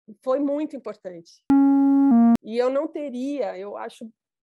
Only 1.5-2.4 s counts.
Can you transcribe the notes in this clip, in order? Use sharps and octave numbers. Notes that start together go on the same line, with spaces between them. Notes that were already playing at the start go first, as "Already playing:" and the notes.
Already playing: C#4
A#3